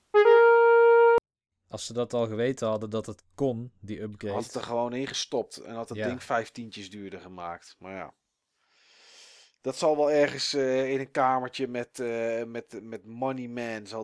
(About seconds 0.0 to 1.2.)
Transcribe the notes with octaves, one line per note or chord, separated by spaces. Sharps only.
G#4
A#4